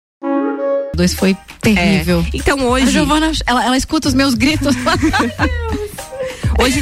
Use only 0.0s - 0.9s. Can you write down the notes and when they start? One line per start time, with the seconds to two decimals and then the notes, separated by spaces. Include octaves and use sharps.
0.23 C#4 E4
0.35 D#4
0.41 G#4
0.46 A#4
0.58 C#5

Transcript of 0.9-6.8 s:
2 foi terrível. É. Então A hoje. Giovana, ela, ela escuta os meus gritos. Hoje